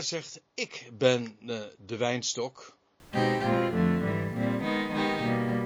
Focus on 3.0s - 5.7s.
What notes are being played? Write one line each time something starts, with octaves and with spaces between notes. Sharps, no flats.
B2 G#3 C4 D#4 G4
B2 G#3 C4 F4
F2 D3 F3 A3
G#2 E3 G3
A#2 G3 C4
D#3 G#3 B3 D#4
D#3 G#3 B3 D#4 G4
B2 G3 A#3